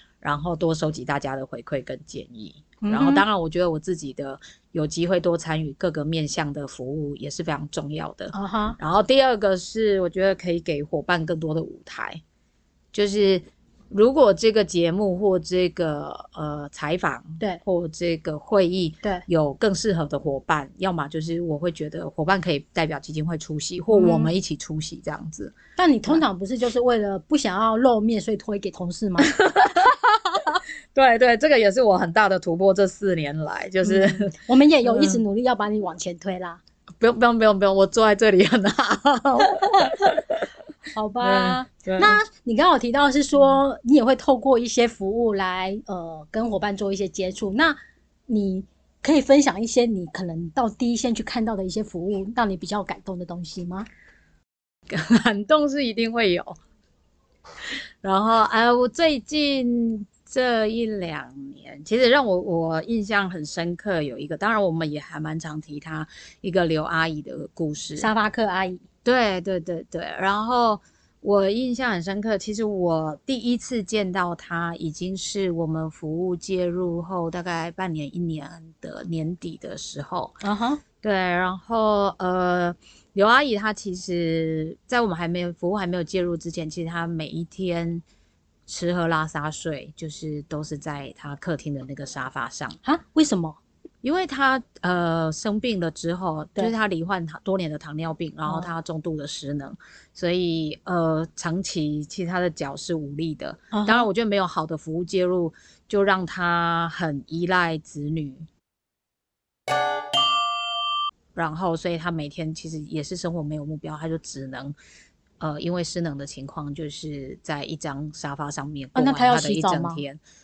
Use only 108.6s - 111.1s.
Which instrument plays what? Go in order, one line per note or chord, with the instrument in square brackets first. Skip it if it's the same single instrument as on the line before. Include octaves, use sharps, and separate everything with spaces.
[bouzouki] D4 G#4 F#5
[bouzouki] F5 [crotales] D6 G7